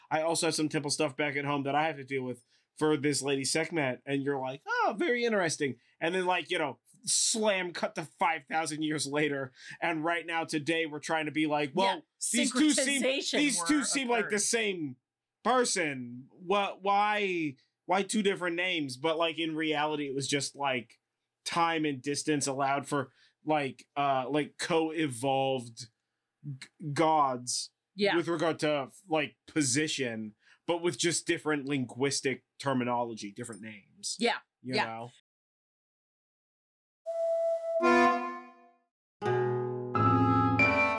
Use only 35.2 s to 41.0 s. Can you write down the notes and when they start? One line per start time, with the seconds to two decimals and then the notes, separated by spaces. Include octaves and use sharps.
37.07 E5
37.82 B3 F4
39.22 B2 G#3
39.95 A1 F2 G#4 E6
40.59 A3 B3 C4 D5 D7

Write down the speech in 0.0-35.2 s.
I also have some temple stuff back at home that I have to deal with for this lady Sekhmet, and you're like, oh, very interesting. And then like you know, slam cut to five thousand years later, and right now today we're trying to be like, well, yeah, these two seem these two seem like the same person. What? Why? Why two different names? But like in reality, it was just like time and distance allowed for like uh like co-evolved g- gods Yeah, with regard to like position, but with just different linguistic terminology, different names. yeah, You yeah. know.